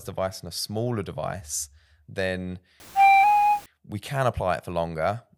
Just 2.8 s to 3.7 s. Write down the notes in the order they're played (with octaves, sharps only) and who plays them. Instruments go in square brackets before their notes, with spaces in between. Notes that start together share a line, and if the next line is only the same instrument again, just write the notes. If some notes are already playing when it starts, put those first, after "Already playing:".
[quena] G5
G#5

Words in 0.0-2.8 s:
device and a smaller device, then